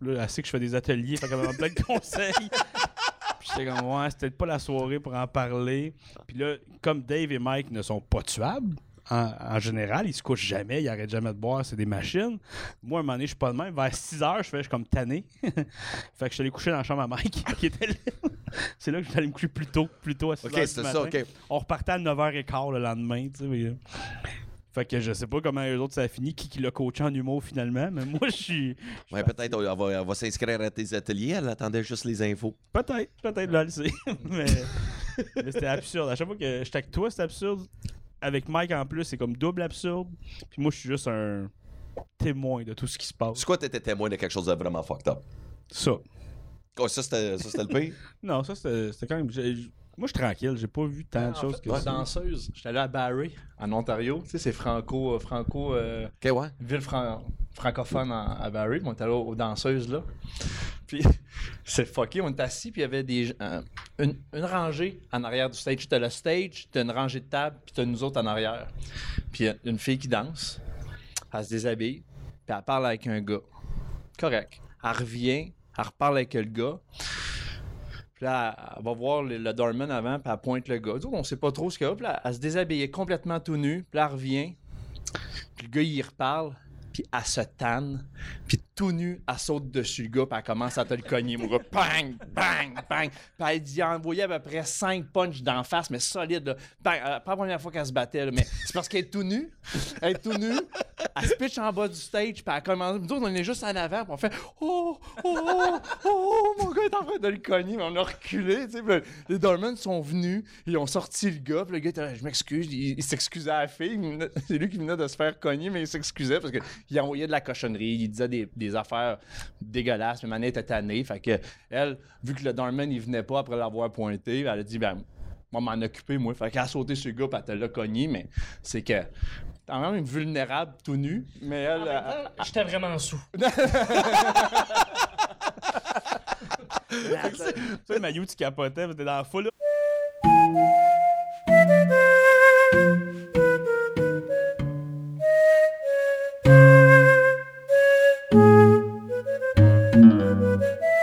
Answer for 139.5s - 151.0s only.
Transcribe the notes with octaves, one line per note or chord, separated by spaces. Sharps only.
D5
E3 G#5
F5
F3 E5
D5
C5
F3
E3 B4
A#4
D#3 B4
C#5
D3
D#5
C#5
C#3 C5
C#5
A2 G#4
B4
C#5
C5
G#2 C#5
A#2
A2
G#2
G2 B4
B4
C#5
E5